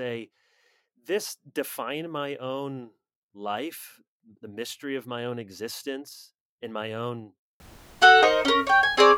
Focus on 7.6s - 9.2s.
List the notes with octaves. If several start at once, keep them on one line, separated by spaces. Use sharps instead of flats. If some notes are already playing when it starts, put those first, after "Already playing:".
F#4 A4 F#5
D#4 A#4 C5 D#5
C#4 A#4
C#5 G5
G#5
C4 G#4 C#5 D5